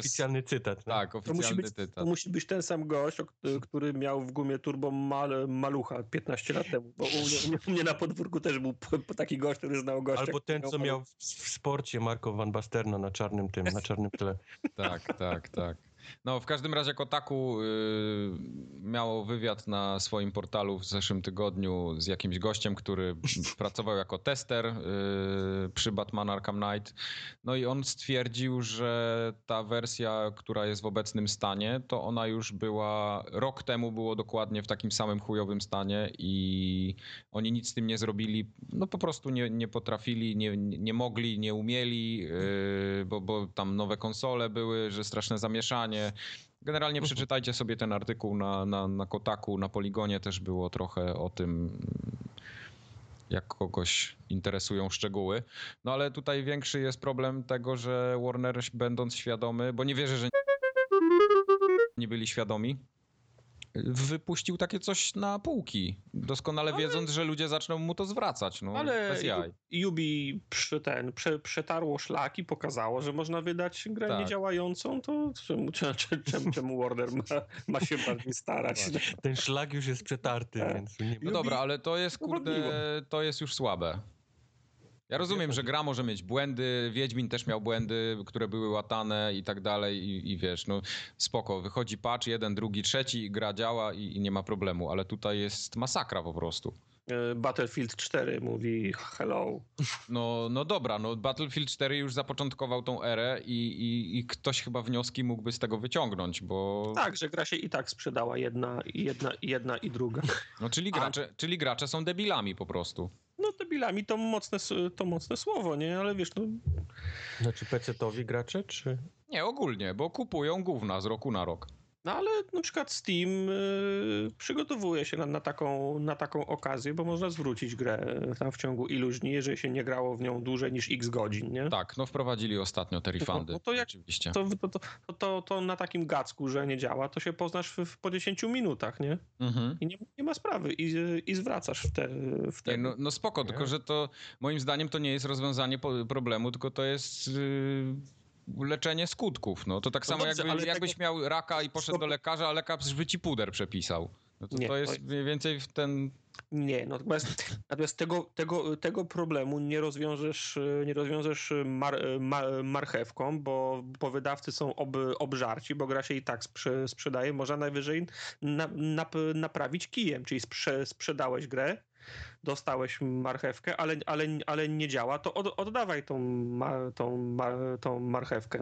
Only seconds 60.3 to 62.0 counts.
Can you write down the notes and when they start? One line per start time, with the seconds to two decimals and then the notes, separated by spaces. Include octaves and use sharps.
60.34 C#5
60.48 C#5
60.63 C5
60.77 C5
60.92 G4
61.01 E4
61.10 F4
61.19 G#4
61.30 G#4
61.34 G4
61.49 G4
61.61 G4
61.68 F#4
61.78 A#4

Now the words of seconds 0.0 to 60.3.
Oficjalny cytat. no. Tak, To musi, oficjalny być, tytat. to musi być ten sam gość, o który miał w gumie turbo mal, malucha 15 lat temu. Bo u mnie, u mnie na podwórku też był taki gość, który znał gościa. Albo ten, który co miał w, w sporcie Marco Van Basterna na czarnym tym, na czarnym tle. Tak, tak, tak. No, w każdym razie Kotaku y, miało wywiad na swoim portalu w zeszłym tygodniu z jakimś gościem, który pracował jako tester y, przy Batman Arkham Knight. No i on stwierdził, że ta wersja, która jest w obecnym stanie, to ona już była rok temu było dokładnie w takim samym chujowym stanie i oni nic z tym nie zrobili. No po prostu nie, nie potrafili, nie, nie mogli, nie umieli, yy, bo, bo tam nowe konsole były, że straszne zamieszanie. Generalnie przeczytajcie sobie ten artykuł na, na, na Kotaku, na Poligonie też było trochę o tym, jak kogoś interesują szczegóły. No ale tutaj większy jest problem tego, że Warner będąc świadomy, bo nie wierzę, że